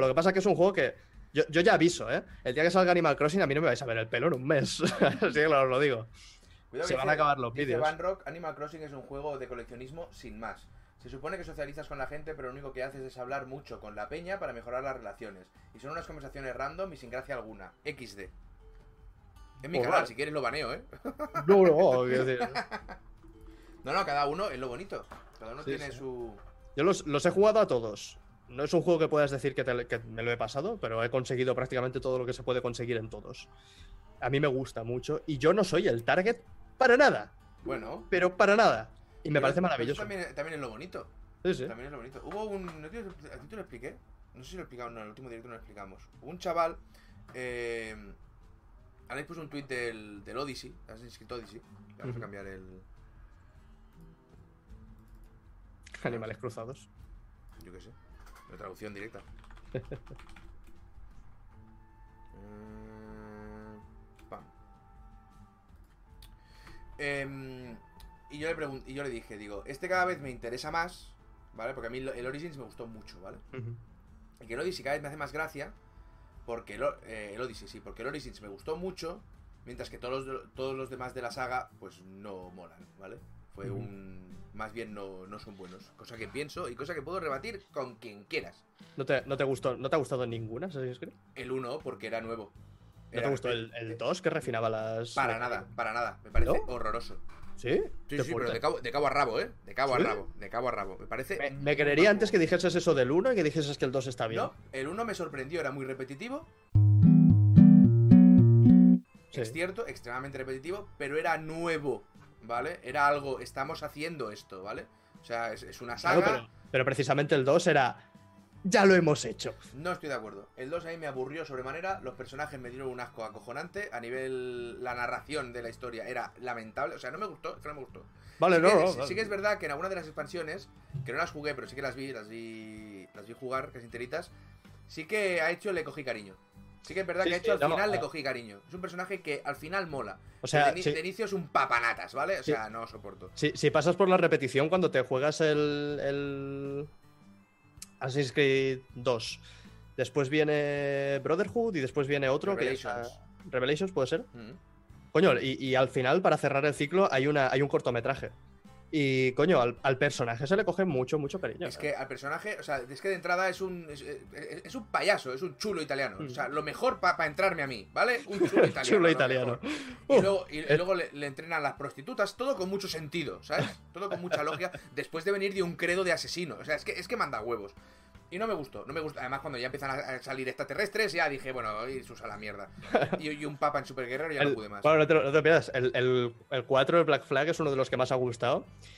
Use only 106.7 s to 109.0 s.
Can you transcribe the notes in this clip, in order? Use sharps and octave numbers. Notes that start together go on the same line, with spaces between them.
G#2
E3 G3 B3
G#2
E3 G3 B3
A#2
F#3 B3
A#2
F#3 B3